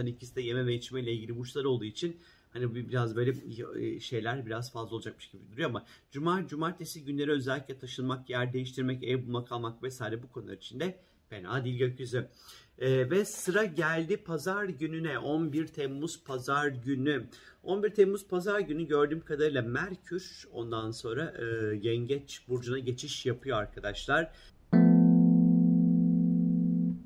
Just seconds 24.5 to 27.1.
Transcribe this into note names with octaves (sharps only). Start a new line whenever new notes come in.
F3 A3 B3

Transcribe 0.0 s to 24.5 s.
Hani ikisi de yeme ve içme ile ilgili burçlar olduğu için hani biraz böyle şeyler biraz fazla olacakmış gibi duruyor ama cuma cumartesi günleri özellikle taşınmak, yer değiştirmek, ev bulmak, almak vesaire bu konular içinde fena değil gökyüzü. Ee, ve sıra geldi pazar gününe 11 Temmuz pazar günü. 11 Temmuz pazar günü gördüğüm kadarıyla Merkür ondan sonra e, Yengeç burcuna geçiş yapıyor arkadaşlar.